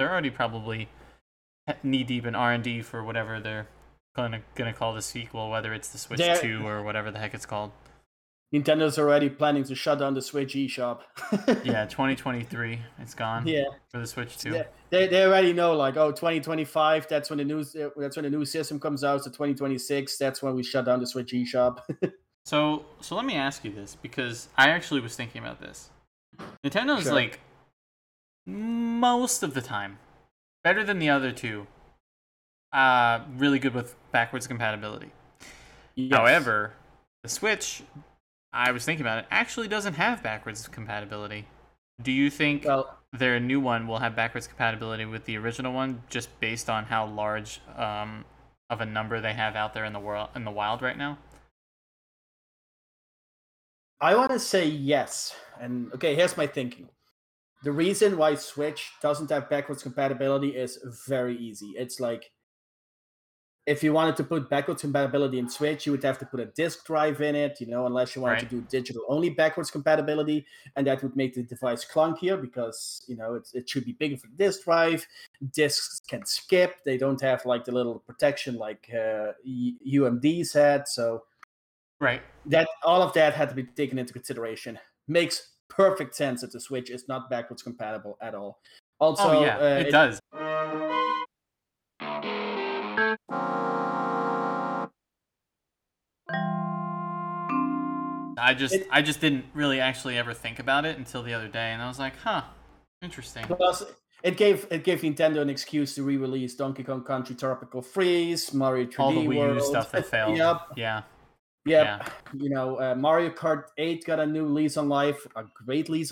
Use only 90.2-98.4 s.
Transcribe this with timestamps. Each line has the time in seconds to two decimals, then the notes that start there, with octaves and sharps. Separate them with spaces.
90.35 D#3 D#5
90.89 B4 C6
92.01 D2
92.24 G#3 B3
92.56 C#2 G4
92.82 G#2
92.97 A3 A4 G6 G#6
93.30 D#3 F#3 A#3 C4 C#4
96.29 E3 G3 F4
97.49 C4 D4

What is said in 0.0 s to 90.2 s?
They're already probably knee deep in R and D for whatever they're gonna gonna call the sequel, whether it's the Switch They're- Two or whatever the heck it's called. Nintendo's already planning to shut down the Switch eShop. Yeah, 2023, it's gone yeah. for the Switch Two. Yeah, they, they already know like oh 2025 that's when the new uh, that's when the new system comes out so 2026 that's when we shut down the switch eShop So, so let me ask you this because I actually was thinking about this. Nintendo's Sure. like most of the time better than the other two. Uh, really good with backwards compatibility. Yes. However, the Switch, I was thinking about it, actually doesn't have backwards compatibility. Do you think well, their new one will have backwards compatibility with the original one, just based on how large um, of a number they have out there in the world in the wild right now? I want to say yes. And okay, here's my thinking. The reason why Switch doesn't have backwards compatibility is very easy. It's like if you wanted to put backwards compatibility in Switch, you would have to put a disk drive in it, you know, unless you wanted to do digital only backwards compatibility. And that would make the device clunkier because, you know, it's, it should be bigger for the disk drive. Disks can skip, they don't have like the little protection like uh, UMDs had. So Right. that all of that had to be taken into consideration. Makes perfect sense that the Switch is not backwards compatible at all. Also, oh yeah, uh, it, does.